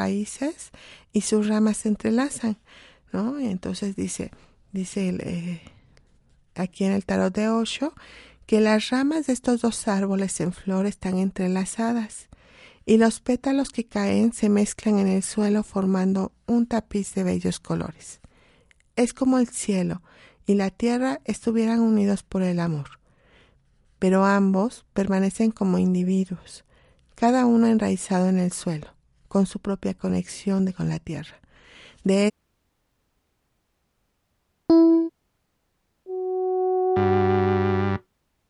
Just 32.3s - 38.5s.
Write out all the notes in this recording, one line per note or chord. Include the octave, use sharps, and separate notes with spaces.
E4
F#4
G2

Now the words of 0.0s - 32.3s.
raíces y sus ramas se entrelazan. ¿No? entonces dice, dice eh, aquí en el tarot de Osho, que las ramas de estos dos árboles en flor están entrelazadas y los pétalos que caen se mezclan en el suelo formando un tapiz de bellos colores. Es como el cielo y la tierra estuvieran unidos por el amor, pero ambos permanecen como individuos, cada uno enraizado en el suelo, con su propia conexión con la tierra. De